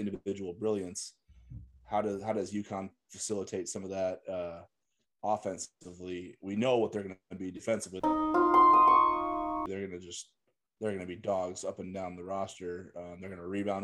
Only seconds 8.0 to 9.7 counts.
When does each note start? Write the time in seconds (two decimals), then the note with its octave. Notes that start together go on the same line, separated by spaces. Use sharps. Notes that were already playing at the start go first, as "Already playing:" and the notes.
8.03 D#4
8.34 F4
8.54 C6
8.73 D#6
8.87 C#6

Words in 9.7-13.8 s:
They're going to just they're going to be dogs up and down the roster. Um, they're going to rebound